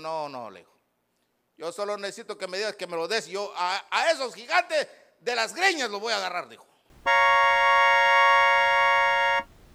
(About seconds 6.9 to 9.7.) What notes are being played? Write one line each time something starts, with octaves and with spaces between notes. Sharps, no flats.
C#5 F5 A#5 C#6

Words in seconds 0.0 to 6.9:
No, no, le dijo. Yo solo necesito que me digas que me lo des. Yo a, a esos gigantes de las greñas los voy a agarrar, dijo.